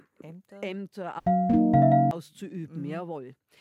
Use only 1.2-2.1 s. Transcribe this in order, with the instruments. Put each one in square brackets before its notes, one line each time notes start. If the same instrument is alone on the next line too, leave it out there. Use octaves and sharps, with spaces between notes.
[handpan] F#3 [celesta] F5
[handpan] A#3 D#4
[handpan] C#3 [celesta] F5
[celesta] E5
F5